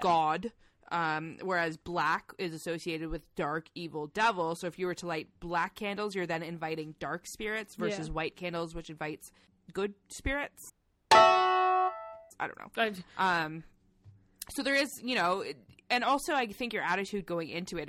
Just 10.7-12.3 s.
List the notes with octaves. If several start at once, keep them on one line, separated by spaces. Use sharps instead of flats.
F#4 E5 A5